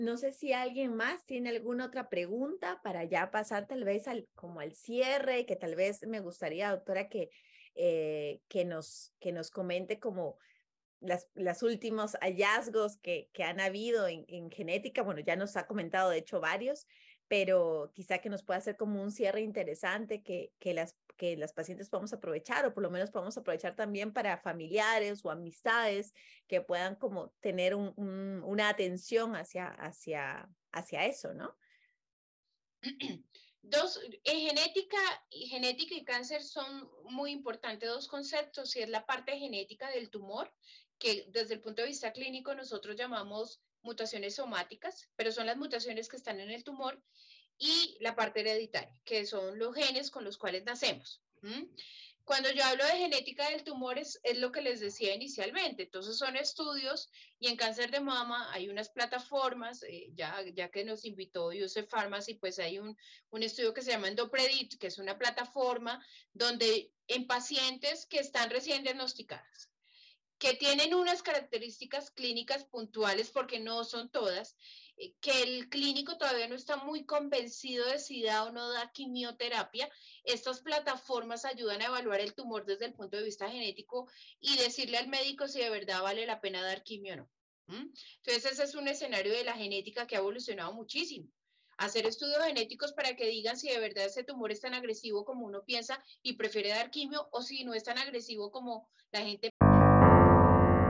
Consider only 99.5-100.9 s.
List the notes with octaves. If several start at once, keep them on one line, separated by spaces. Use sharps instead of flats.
G1
G1
F2